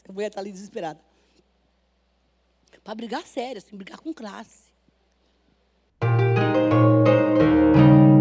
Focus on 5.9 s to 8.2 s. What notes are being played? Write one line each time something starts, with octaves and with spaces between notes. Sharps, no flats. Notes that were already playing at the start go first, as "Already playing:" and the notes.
A#2 G4
G4
G#3 D#4 G#4
C5
A#2 C#5
G#3 D#4 C5
D#2 A#4 C5
C#3 G3 A#3 D#4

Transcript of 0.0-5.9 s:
A mulher está ali desesperada. Para brigar sério, assim, brigar com classe.